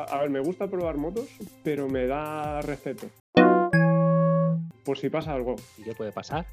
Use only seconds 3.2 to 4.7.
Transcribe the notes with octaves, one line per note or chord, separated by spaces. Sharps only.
F#3 B3 D#4 F4
E3 C#5 G#5